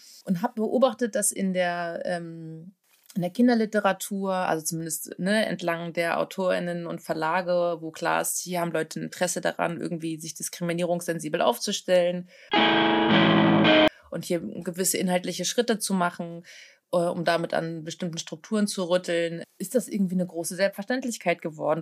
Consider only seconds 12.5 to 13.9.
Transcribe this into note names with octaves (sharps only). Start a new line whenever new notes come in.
A3 E4 G#4
A2 E3 G#3 C#4 E4
A3 D#4 G#4 D#5